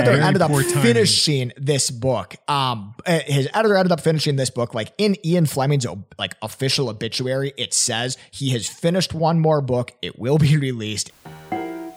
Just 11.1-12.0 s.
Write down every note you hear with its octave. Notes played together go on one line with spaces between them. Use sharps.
D#2
F3 E4 G4 A#4 F#5